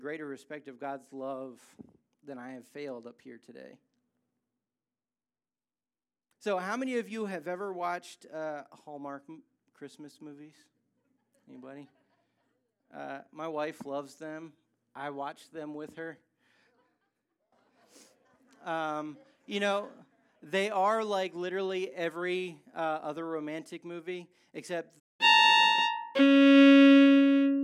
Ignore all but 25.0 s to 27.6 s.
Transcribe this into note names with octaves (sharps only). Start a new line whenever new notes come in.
A5 A#5
C#4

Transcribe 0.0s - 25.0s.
greater respect of God's love, then I have failed up here today. So, how many of you have ever watched uh, Hallmark Christmas movies? Anybody? Uh, my wife loves them. I watch them with her. Um, you know, they are like literally every uh, other romantic movie, except